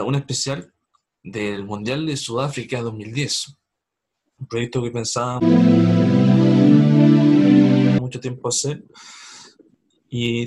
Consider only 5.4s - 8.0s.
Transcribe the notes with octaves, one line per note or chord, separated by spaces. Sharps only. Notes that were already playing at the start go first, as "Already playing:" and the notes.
Already playing: A2 F3 B3 E4
C3 G3 B3
D4
D3 A3
E4
C3 G3 B3 D4